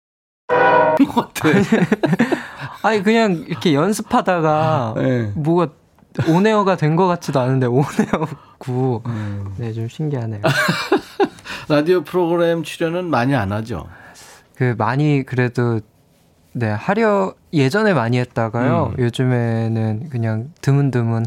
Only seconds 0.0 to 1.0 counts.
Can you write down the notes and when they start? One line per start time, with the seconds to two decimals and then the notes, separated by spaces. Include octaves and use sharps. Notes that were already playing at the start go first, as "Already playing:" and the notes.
0.50 A#1 D#3 B4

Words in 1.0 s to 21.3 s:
것 같아. 아니, 그냥 이렇게 연습하다가 네. 뭐가 온에어가 된것 같지도 않은데 온에어고 음. 네좀 신기하네요. 라디오 프로그램 출연은 많이 안 하죠? 그 많이 그래도 네, 하려 예전에 많이 했다가요. 음. 요즘에는 그냥 드문드문